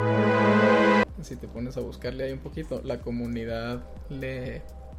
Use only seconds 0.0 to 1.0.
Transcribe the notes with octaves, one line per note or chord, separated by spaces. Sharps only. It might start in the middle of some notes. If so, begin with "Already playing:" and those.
Already playing: A2 G#3 B4
C5
B5